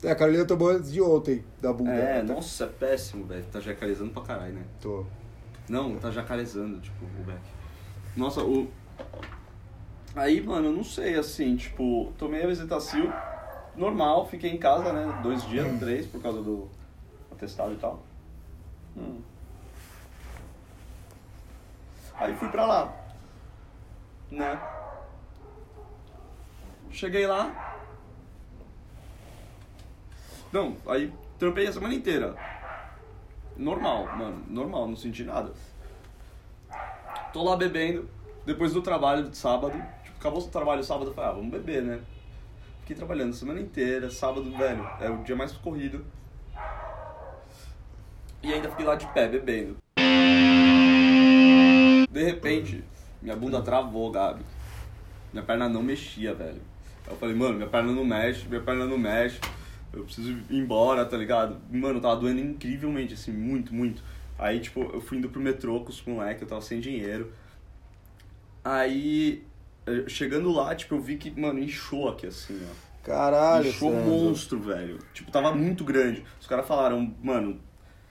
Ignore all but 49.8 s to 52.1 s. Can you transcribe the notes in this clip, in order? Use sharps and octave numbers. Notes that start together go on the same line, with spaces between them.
C4 A4